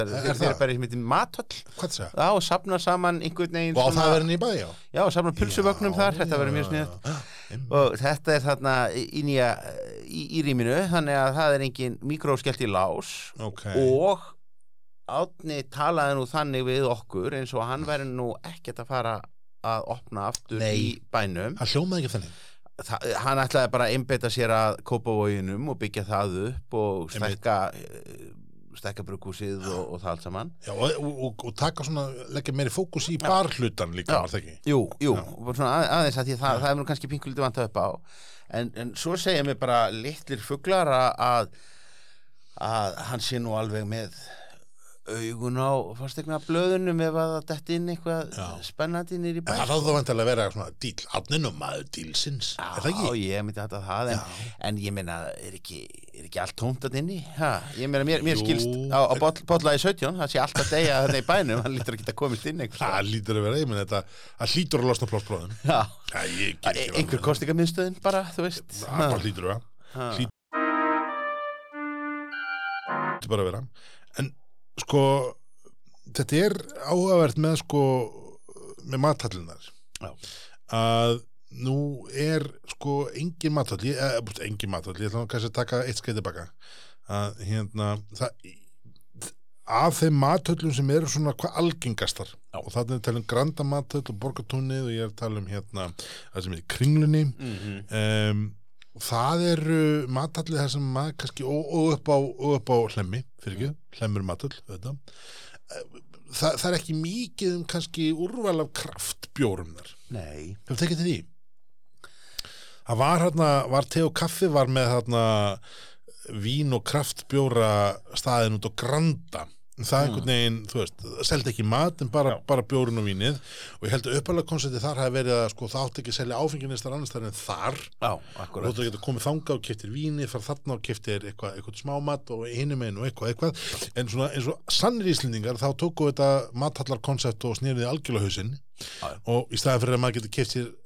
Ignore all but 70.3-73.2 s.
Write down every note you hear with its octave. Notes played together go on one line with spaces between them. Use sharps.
C4 D#4 E4 A#4 D#5
D5
D4
G5 F6 F#6
D#3 F#3 G#3 B3 F4